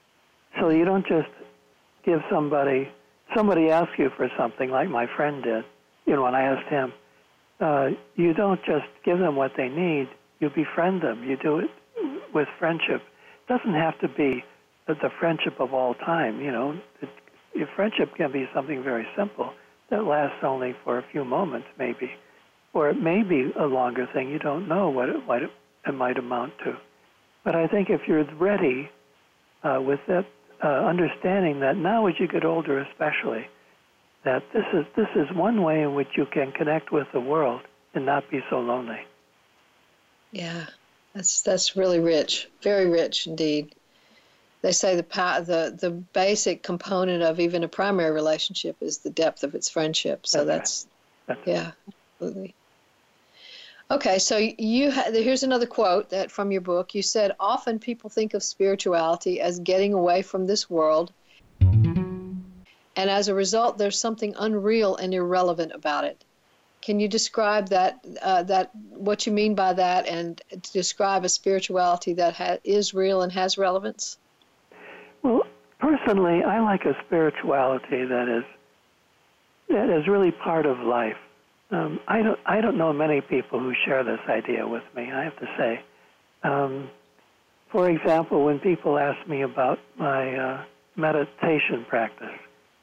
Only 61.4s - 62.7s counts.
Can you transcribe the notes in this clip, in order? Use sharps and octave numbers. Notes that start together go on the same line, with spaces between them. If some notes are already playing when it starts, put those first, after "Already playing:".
F#2
A2
E3
F#3